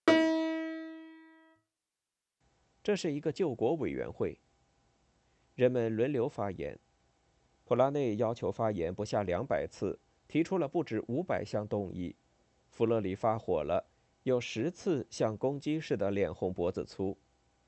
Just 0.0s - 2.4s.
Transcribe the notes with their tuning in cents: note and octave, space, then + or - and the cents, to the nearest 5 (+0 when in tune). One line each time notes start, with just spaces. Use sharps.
E4 -45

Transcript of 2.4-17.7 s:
这是一个救国委员会。人们轮流发言。普拉内要求发言不下两百次，提出了不止五百项动议。弗勒里发火了，有十次像公鸡似的脸红脖子粗。